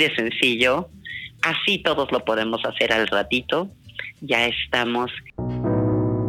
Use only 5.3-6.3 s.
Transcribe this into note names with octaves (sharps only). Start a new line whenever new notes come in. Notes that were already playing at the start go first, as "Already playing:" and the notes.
B1
A2 F#3 B3 D#4
B1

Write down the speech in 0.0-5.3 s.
de sencillo, así todos lo podemos hacer al ratito, ya estamos